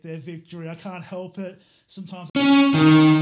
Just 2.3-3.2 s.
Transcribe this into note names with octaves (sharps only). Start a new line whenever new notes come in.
C#4
D#3